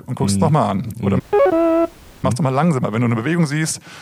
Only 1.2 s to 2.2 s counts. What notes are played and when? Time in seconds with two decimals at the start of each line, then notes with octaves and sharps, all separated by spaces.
1.33 G#4
1.39 C#5
1.45 F#4
1.52 E4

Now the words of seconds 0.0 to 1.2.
und guckst mhm. nochmal an. Oder mhm.